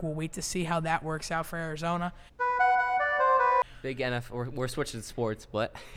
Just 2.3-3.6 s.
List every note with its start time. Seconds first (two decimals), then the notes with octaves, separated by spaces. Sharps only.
2.40 B4
2.60 F#5
2.79 F#5
3.00 D5
3.19 C5
3.39 B4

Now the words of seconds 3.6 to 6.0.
Big NFL. We're, we're switching sports, but